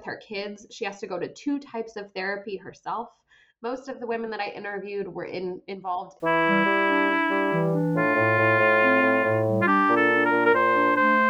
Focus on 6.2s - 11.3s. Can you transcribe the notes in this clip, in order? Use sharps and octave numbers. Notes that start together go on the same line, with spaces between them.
E3 E4
G3
G3
D4
D4
G3
E3
D4
A2 F4
A2
A2
A2
C4
A2
A2
G3
F4
D4 G4
A#2
A4
D4
A#4
A#2
A#4
A#2 C5
D4
A3 C5